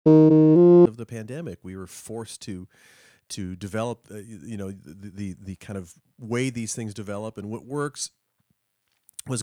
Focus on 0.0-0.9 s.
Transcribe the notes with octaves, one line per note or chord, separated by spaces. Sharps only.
D#3
D#3
F3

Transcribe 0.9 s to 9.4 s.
of the pandemic, we were forced to to develop uh, you know the, the the kind of way these things develop and what works was